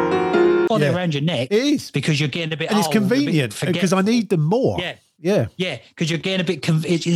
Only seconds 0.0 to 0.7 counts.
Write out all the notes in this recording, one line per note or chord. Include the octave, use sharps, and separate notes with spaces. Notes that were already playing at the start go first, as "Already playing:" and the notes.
Already playing: F2 D#3 A#4 C5
F2 F#4
G#3 F4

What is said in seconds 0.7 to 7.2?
why they're around your neck It is, because you're getting a bit and it's convenient because I need them more. Yeah. Yeah. Yeah, because you're getting a bit con- it's